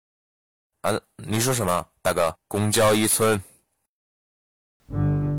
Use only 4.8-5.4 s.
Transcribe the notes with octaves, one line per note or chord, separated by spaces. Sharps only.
G1 G2 D3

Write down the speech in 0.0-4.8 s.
啊，你说什么，大哥？公交一村。